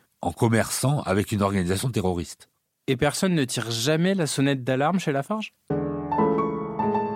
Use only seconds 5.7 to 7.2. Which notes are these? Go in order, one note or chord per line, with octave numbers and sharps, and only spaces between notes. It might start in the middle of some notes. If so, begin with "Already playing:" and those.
Already playing: E2 D3 G#3
A5
C#2 C#3 E3 A3 B5
C#6
A2 G#3 A5
A5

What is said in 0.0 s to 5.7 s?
en commerçant avec une organisation terroriste. Et personne ne tire jamais la sonnette d'alarme chez Lafarge?